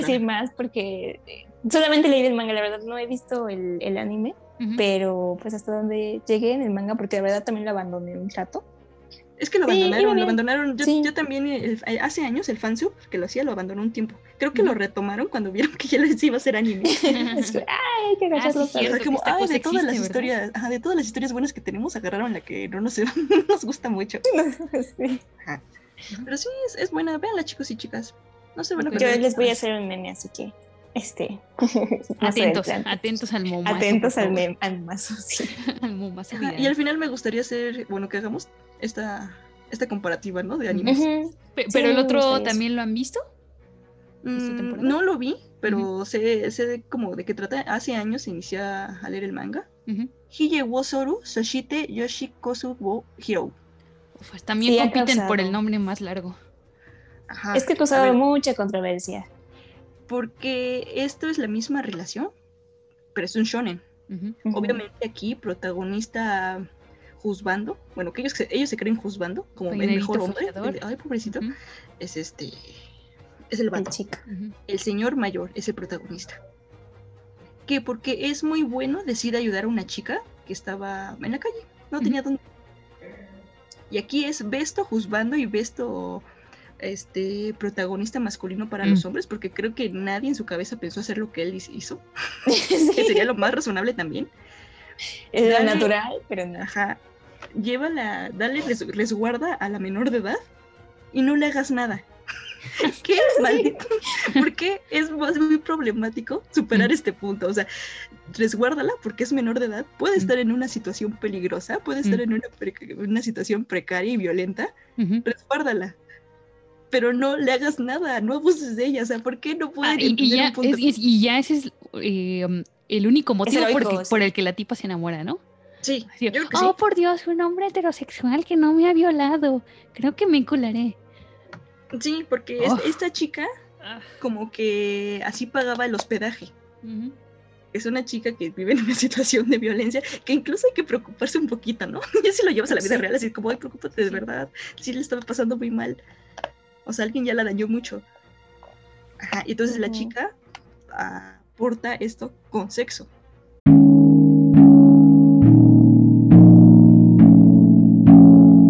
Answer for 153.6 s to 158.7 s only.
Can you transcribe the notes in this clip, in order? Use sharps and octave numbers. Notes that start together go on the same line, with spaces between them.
D#3 G#3 C#4
D#3 G#3 C#4
A#2 F3 A#3 D#4
A#2 F3 A#3 D#4
F3 A3 C#4
F3 A3 C#4